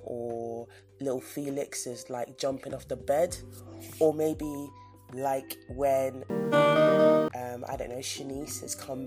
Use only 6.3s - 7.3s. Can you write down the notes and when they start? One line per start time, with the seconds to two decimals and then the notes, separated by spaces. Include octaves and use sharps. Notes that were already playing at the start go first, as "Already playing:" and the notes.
Already playing: D#3 G3 A#3
6.52 D#3 D4
6.75 D#4
6.86 G3 A#3
6.98 D#4